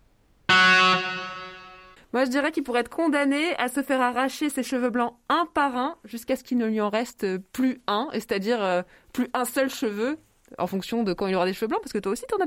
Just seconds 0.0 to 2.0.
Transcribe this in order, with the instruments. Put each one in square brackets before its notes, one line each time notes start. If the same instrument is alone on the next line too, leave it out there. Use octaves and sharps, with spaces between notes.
[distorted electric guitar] F#3